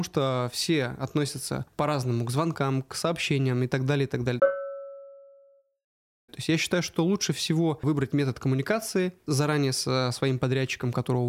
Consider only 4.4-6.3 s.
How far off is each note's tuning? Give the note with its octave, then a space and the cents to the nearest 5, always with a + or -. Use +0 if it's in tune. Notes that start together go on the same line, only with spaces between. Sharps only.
C#5 +0 E6 +0